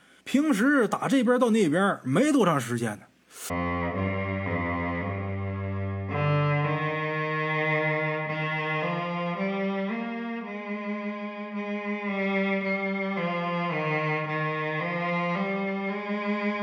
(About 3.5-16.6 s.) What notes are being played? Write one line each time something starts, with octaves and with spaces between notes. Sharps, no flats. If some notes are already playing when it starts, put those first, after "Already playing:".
Already playing: F2
G2
F2
G2
D3
D#3
D#3
F3
G3
A#3
G#3
G#3
G3
G3
F3
D#3
D#3
F3
G3
G#3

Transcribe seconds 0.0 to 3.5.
平时打这边到那边没多长时间呢，